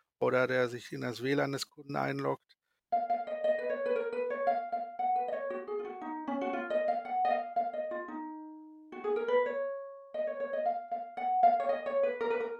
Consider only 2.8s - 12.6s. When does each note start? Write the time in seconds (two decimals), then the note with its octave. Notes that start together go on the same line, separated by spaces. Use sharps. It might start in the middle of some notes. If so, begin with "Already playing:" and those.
2.92 F5
3.10 F5
3.27 D#5
3.44 D#5
3.58 B4
3.70 C#5
3.86 B4
3.96 A#4
4.13 B4
4.30 C#5
4.47 F5
4.72 F5
4.99 F#5
5.16 B4
5.28 D#5
5.33 C#5
5.50 F#4
5.67 G#4
5.79 F4
5.85 F#4
6.01 D#4
6.28 C#4
6.41 F#4
6.53 F4
6.70 D#5
6.88 F5
7.05 F#5
7.25 D#5
7.31 F5
7.56 F5
7.73 D#5
7.91 F4
8.08 D#4
8.92 F#4
9.04 G#4
9.16 A#4
9.28 B4
9.46 C#5
10.14 D#5
10.27 C#5
10.40 C#5
10.53 D#5
10.66 F5
10.91 F5
11.17 F#5
11.43 F5
11.60 C#5
11.69 D#5
11.86 C#5
12.03 B4
12.21 A#4
12.30 B4
12.40 A#4